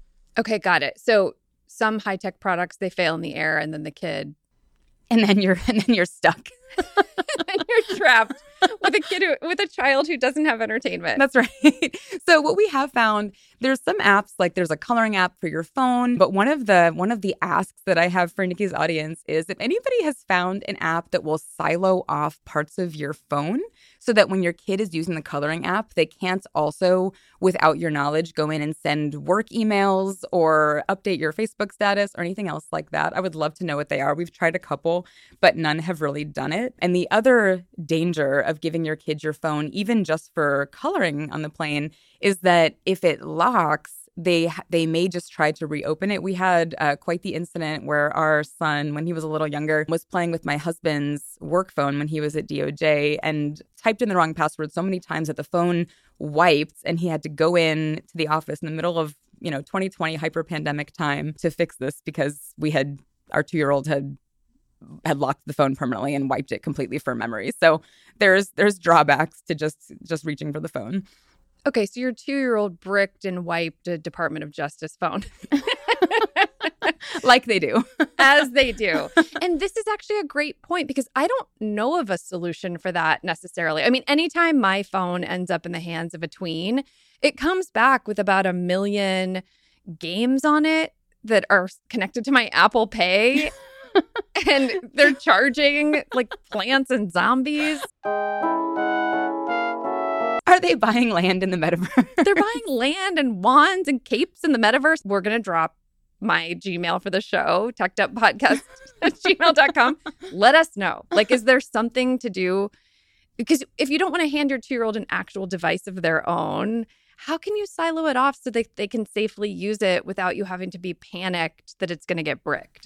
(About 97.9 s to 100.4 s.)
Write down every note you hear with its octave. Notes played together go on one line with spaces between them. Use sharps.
G#3 G5
C#4 E4 A4
G#3 F#5
C#4 E4 A4
A#3 F5
C#4 F#4 A4 E5
A#3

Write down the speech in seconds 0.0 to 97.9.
Okay, got it. So some high tech products they fail in the air, and then the kid, and then you're and then you're stuck and you're trapped with a kid who, with a child who doesn't have entertainment. That's right. so what we have found, there's some apps like there's a coloring app for your phone, but one of the one of the asks that I have for Niki's audience is if anybody has found an app that will silo off parts of your phone so that when your kid is using the coloring app, they can't also without your knowledge go in and send work emails or update your Facebook status or anything else like that. I would love to know what they are. We've tried a couple, but none have really done it. And the other danger of giving your kids your phone, even just for coloring on the plane, is that if it locks, they they may just try to reopen it. We had uh, quite the incident where our son, when he was a little younger, was playing with my husband's work phone when he was at DOJ and typed in the wrong password so many times that the phone wiped, and he had to go in to the office in the middle of you know 2020 hyper pandemic time to fix this because we had our two year old had had locked the phone permanently and wiped it completely for memory. So there's there's drawbacks to just just reaching for the phone. Okay, so your two year old bricked and wiped a Department of Justice phone. like they do. as they do. And this is actually a great point because I don't know of a solution for that necessarily. I mean, anytime my phone ends up in the hands of a tween, it comes back with about a million games on it that are connected to my Apple Pay. and they're charging like plants and zombies.